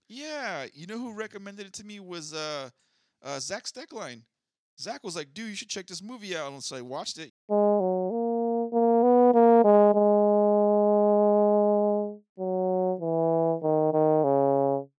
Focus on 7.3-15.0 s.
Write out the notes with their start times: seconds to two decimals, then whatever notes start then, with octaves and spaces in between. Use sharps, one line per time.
7.51 G#3
7.80 F#3
8.11 A#3
8.72 A#3
9.03 B3
9.34 A#3
9.64 G#3
9.95 G#3
12.39 F#3
13.01 E3
13.62 D#3
13.93 D#3
14.24 C#3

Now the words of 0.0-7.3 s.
Yeah, you know who recommended it to me was uh, uh, Zach Steckline. Zach was like, "Dude, you should check this movie out." And so I watched it.